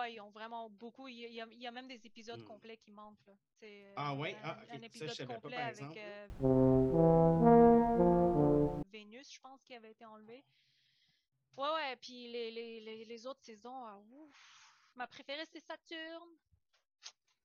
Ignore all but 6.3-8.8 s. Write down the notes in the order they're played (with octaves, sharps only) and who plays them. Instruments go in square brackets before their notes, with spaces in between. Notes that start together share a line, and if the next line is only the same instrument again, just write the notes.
[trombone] C3
E3
A#3
F3
D3